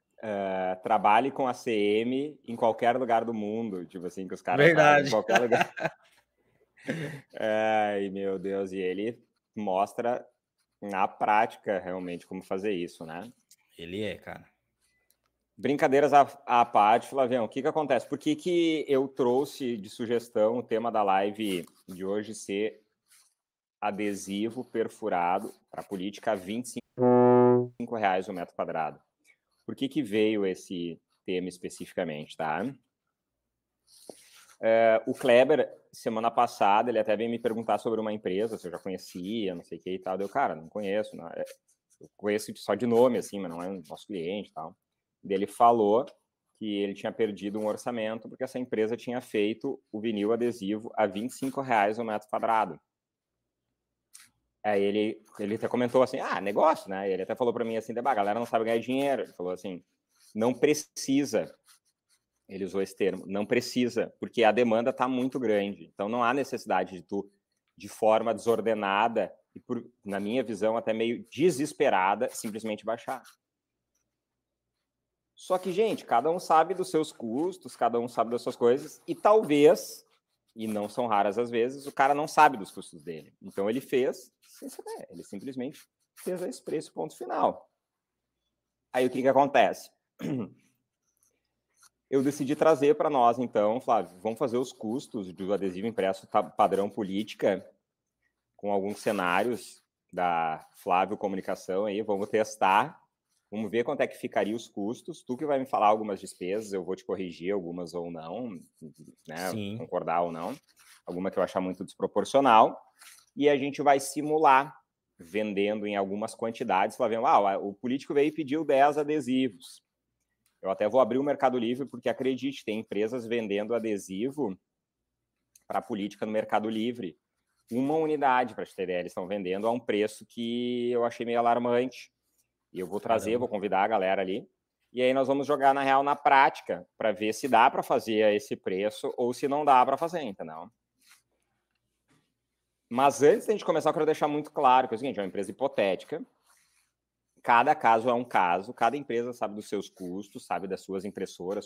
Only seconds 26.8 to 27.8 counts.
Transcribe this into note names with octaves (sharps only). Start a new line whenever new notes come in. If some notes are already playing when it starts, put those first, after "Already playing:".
B2